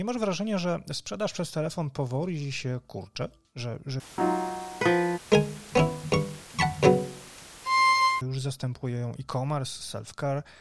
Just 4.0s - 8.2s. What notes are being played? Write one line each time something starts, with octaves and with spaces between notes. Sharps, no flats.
F#3 D#4 F4
F3 B4
G#3 A#4 G#5
B3 C#4 E4
G2 C#6
F#5 A5 B5 C#6
G2 C#3 F#3 B3
C6